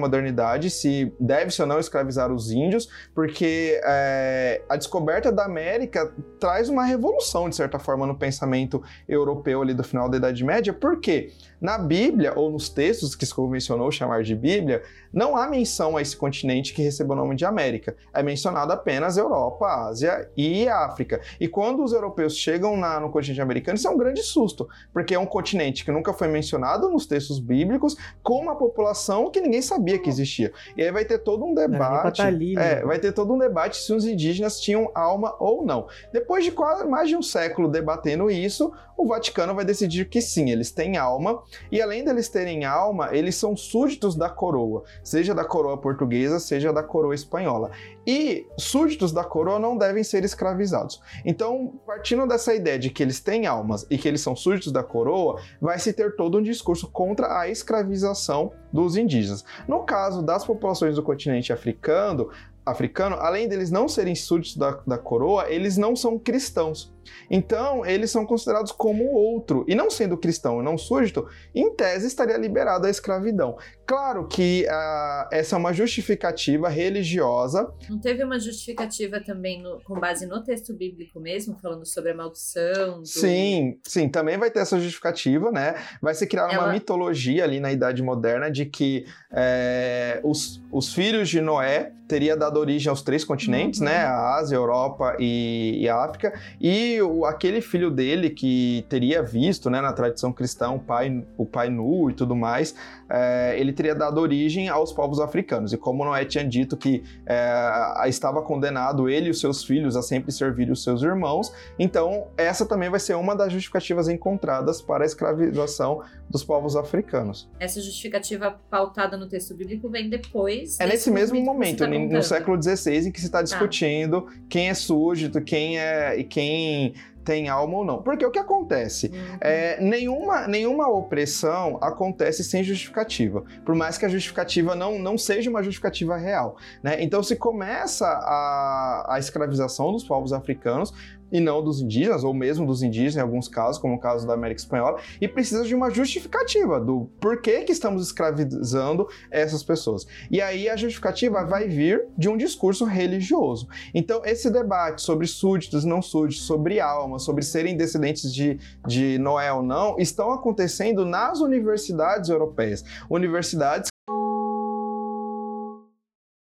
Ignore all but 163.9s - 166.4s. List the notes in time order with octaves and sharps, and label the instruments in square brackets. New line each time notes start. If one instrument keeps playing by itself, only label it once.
[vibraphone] A3 G#4 B4 G#5 C#6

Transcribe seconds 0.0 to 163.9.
modernidade se deve-se ou não escravizar os índios, porque é, a descoberta da América traz uma revolução, de certa forma, no pensamento europeu ali do final da Idade Média, porque na Bíblia, ou nos textos que se convencionou chamar de Bíblia, não há menção a esse continente que recebeu o nome de América. É mencionado apenas Europa, Ásia e África. E quando os europeus chegam na, no continente americano, isso é um grande susto, porque é um continente que nunca foi mencionado nos textos bíblicos, com uma população que ninguém sabia que existia. E aí vai ter todo um debate. Tá ali, né? é, vai ter todo um debate se os indígenas tinham alma ou não. Depois de quase mais de um século debatendo isso, o Vaticano vai decidir que sim, eles têm alma, e além deles terem alma, eles são súditos da coroa, seja da coroa portuguesa, seja da coroa espanhola. E súditos da coroa não devem ser escravizados. Então, partindo dessa ideia de que eles têm almas e que eles são súditos da coroa, vai se ter todo um discurso contra a escravização dos indígenas. No caso das populações do continente africano, africano, além deles não serem súditos da, da coroa, eles não são cristãos. Então, eles são considerados como outro. E não sendo cristão e não súdito, em tese estaria liberado a escravidão. Claro que uh, essa é uma justificativa religiosa. Não teve uma justificativa também no, com base no texto bíblico mesmo, falando sobre a maldição? Do... Sim, sim, também vai ter essa justificativa, né? Vai se criar Ela... uma mitologia ali na Idade Moderna de que é, os, os filhos de Noé teria dado origem aos três continentes, uhum. né? A Ásia, a Europa e, e a África. E o, aquele filho dele que teria visto, né, na tradição cristã, o pai, o pai nu e tudo mais, é, ele teria dado origem aos povos africanos. E como Noé tinha dito que é, estava condenado ele e os seus filhos a sempre servir os seus irmãos, então essa também vai ser uma das justificativas encontradas para a escravização dos povos africanos. Essa justificativa pautada no texto bíblico vem depois. É nesse mesmo momento, tá no século XVI, em que se está tá. discutindo tá. quem é súdito, quem é e quem tem tem alma ou não. Porque o que acontece? Uhum. É, nenhuma, nenhuma opressão acontece sem justificativa, por mais que a justificativa não, não seja uma justificativa real. Né? Então, se começa a, a escravização dos povos africanos, e não dos indígenas, ou mesmo dos indígenas em alguns casos, como o caso da América Espanhola, e precisa de uma justificativa do porquê que estamos escravizando essas pessoas. E aí a justificativa vai vir de um discurso religioso. Então, esse debate sobre súditos e não súditos, sobre alma, sobre serem descendentes de, de Noé ou não, estão acontecendo nas universidades europeias. Universidades